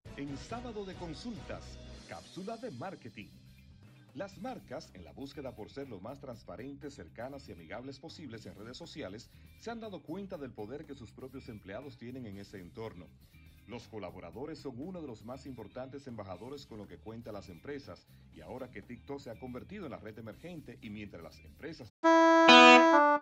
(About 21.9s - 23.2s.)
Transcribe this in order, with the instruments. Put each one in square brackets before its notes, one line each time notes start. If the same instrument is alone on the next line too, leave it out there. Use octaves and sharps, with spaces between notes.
[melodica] E4
[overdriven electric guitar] B3
[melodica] D4